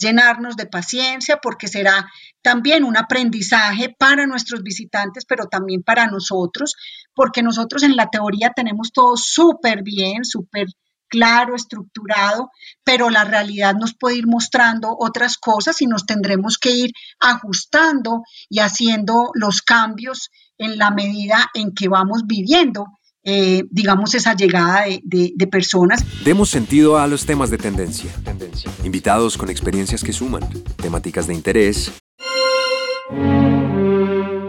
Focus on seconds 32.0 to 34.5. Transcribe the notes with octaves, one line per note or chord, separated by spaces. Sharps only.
C5 C6 F6
F#2 C#3 A3 A#3 C#4
G3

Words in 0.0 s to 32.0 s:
llenarnos de paciencia porque será también un aprendizaje para nuestros visitantes, pero también para nosotros, porque nosotros en la teoría tenemos todo súper bien, súper claro, estructurado, pero la realidad nos puede ir mostrando otras cosas y nos tendremos que ir ajustando y haciendo los cambios en la medida en que vamos viviendo eh, digamos, esa llegada de, personas. Demos sentido a los temas de tendencia. Invitados con experiencias que suman, temáticas de interés,